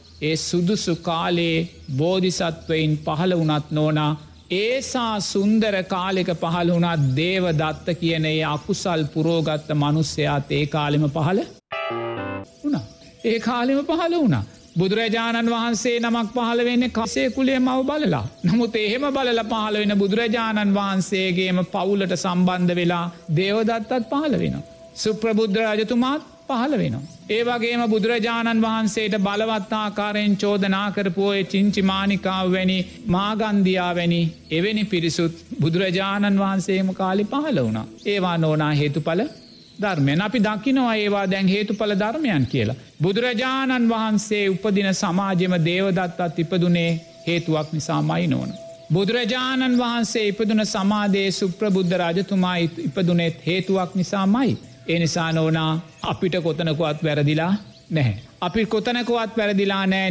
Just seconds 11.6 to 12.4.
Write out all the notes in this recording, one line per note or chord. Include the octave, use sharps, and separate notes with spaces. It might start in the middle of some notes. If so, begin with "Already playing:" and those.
G4 G#4 D5 E5
A#2
G2 C4 D4 C5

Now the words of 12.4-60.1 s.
වුණා. ඒ කාලෙම පහළ වුණා. බුදුරජාණන් වහන්සේ නමක් පහළ වෙන්න කසේ කුලේ මව බලලා. නමුත් එහෙම බලල පහළ වෙන බුදුරජාණන් වහන්සේගේම පවුලට සම්බන්ධ වෙලා දේවදත්තත් පහළ වෙන. සුප්‍රබුද්ධ රජතුමාත් පහළ වෙනවා. ඒ වගේම බුදුරජාණන් වහන්සේට බලවත්තාකාරයෙන් චෝදනා කරපුෝය චිංචිමානිකාව වැනි මාගන්දයා වැනි එවැනි පිරිසුත් බුදුරජාණන් වහන්සේම කාලි පහළ වුණා. ඒවා නෝනා හේතුඵල ධර්මයන් අපි දකිනවා ඒවා දැන් හේතුඵල ධර්මයන් කියලා. බුදුරජාණන් වහන්සේ උපදින සමාජෙම දේවදත්තත් ඉපදුනේ හේතුවක් නිසා මයි නෝන. බුදුරජාණන් වහන්සේ ඉපදුන සමාදේ සුප්‍රබුද්ධ රජතුමා ඉපදුනෙත් හේතුවක් නිසා මයි. ඒ නිසා නෝනා අපිට කොතනකුවත් වැරදිලා නැහැ. අපි කොතනකුවත් පැරදිලා නෑ.